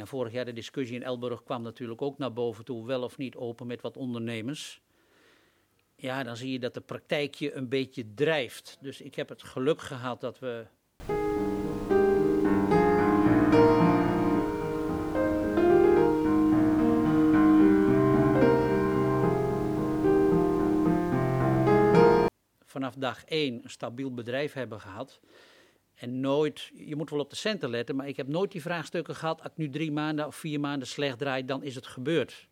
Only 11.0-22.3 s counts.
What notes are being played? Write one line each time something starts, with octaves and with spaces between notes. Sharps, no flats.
D#3 G#4
G2
G#1
G#3 G4
D#3
G2
F3 G#4
G#2
A#1
A#1 A#4
F3
G#2
G#3
D#3
F2
D#4 C5
G#3
F4
D#3 G4
G#4
D#3 A#4
G#2
A#1
A#3
D#3
G#2
G3
C3
D2
C5
C4 A#4
G3
C3
F3 G#4
G#2
G#1
G#1 G4
F3
G#2
F3
C3
C2
G#3 G#4
F3 A#4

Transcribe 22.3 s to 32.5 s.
vanaf dag één een stabiel bedrijf hebben gehad. En nooit, je moet wel op de centen letten, maar ik heb nooit die vraagstukken gehad. Als ik nu drie maanden of vier maanden slecht draai, dan is het gebeurd.